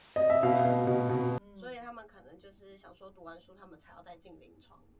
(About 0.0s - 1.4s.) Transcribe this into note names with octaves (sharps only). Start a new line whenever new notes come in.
D#5
E5
B2 F5
B2
B2
B2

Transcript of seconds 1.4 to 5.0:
所以他们可能就是想说读完书，他们才要再进临床。